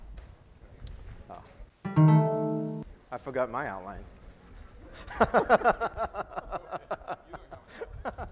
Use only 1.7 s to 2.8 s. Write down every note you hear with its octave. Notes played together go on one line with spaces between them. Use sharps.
G3
D#3
A3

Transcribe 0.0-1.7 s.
Oh,